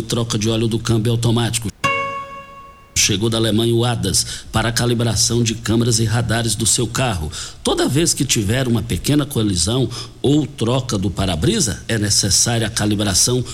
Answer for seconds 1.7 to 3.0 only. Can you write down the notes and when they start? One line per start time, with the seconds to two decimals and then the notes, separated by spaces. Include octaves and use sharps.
1.84 C#5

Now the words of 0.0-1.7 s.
troca de óleo do câmbio automático.